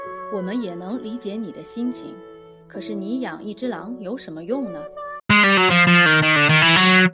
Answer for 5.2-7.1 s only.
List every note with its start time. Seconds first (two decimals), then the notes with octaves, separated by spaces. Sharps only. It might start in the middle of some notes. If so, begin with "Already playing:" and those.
5.30 G#3
5.43 G3
5.57 F#3
5.70 F3
5.87 F3
6.06 D#3
6.23 D#3
6.36 D3
6.49 D#3
6.62 E3
6.76 F#3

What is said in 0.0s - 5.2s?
我们也能理解你的心情。可是你养一只狼有什么用呢？